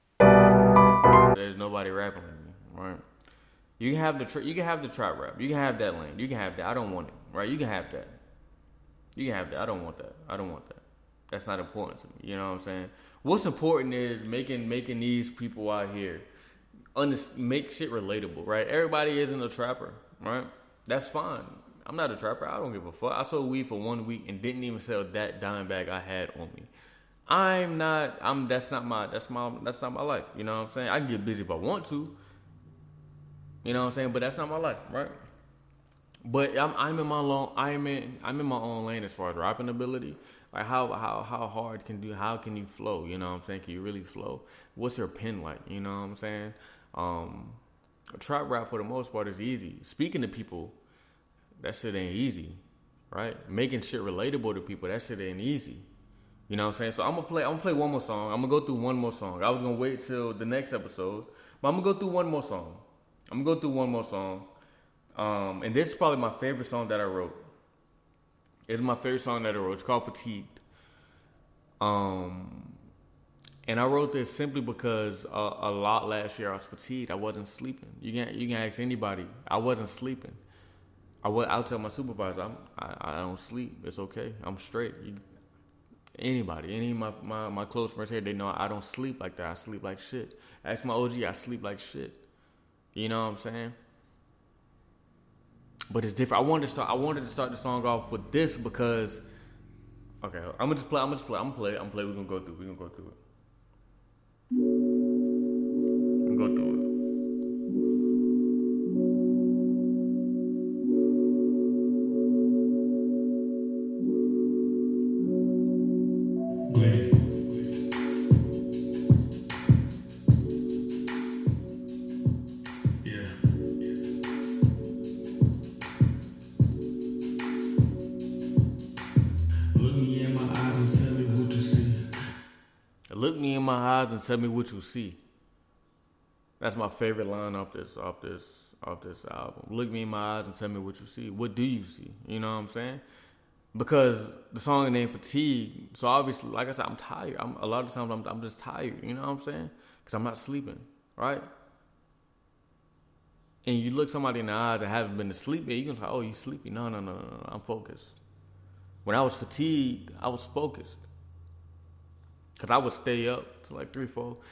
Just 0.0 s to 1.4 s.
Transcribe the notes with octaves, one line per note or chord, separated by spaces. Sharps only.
C2 B2 G3 B3 B4 D5
B5 D6
C2 B2 G3 B3 B5
C6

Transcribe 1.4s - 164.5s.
there's nobody rapping me, right? You can have the tra- you can have the trap rap, you can have that lane, you can have that. I don't want it, right? You can have that. You can have that. I don't want that. I don't want that. That's not important to me. You know what I'm saying? What's important is making making these people out here under, make shit relatable, right? Everybody isn't a trapper, right? That's fine. I'm not a trapper. I don't give a fuck. I sold weed for one week and didn't even sell that dime bag I had on me. I'm not. I'm. That's not my. That's my. That's not my life. You know what I'm saying? I can get busy if I want to. You know what I'm saying? But that's not my life, right? But I'm I'm in my long I'm in I'm in my own lane as far as rapping ability. Like how how how hard can you how can you flow? You know what I'm saying? Can you really flow? What's your pen like? You know what I'm saying? Um, trap rap for the most part is easy. Speaking to people, that shit ain't easy, right? Making shit relatable to people, that shit ain't easy. You know what I'm saying? So I'm gonna play. I'm gonna play one more song. I'm gonna go through one more song. I was gonna wait till the next episode, but I'm gonna go through one more song. I'm gonna go through one more song. Um, and this is probably my favorite song that I wrote. It's my favorite song that I wrote. It's called Fatigued. Um, and I wrote this simply because a, a lot last year I was fatigued. I wasn't sleeping. You can you can ask anybody. I wasn't sleeping. I was. I'll tell my supervisor. I'm. I, I don't sleep. It's okay. I'm straight. You, anybody, any of my, my my close friends here, they know I don't sleep like that. I sleep like shit. Ask my OG. I sleep like shit. You know what I'm saying? But it's different. I wanted to start. I wanted to start the song off with this because. Okay, I'm gonna just play. I'm gonna just play. I'm gonna play. I'm gonna play. We're gonna go through. We're gonna go through it. We're gonna go through it. And tell me what you see. That's my favorite line off this off this off this album. Look me in my eyes and tell me what you see. What do you see? You know what I'm saying? Because the song is named Fatigue. So obviously, like I said, I'm tired. I'm a lot of times I'm I'm just tired. You know what I'm saying? Because I'm not sleeping, right? And you look somebody in the eyes that haven't been to sleep yet, you can say, "Oh, you sleepy?" No, no, no, no, no. I'm focused. When I was fatigued, I was focused. Cause I would stay up to like three, four.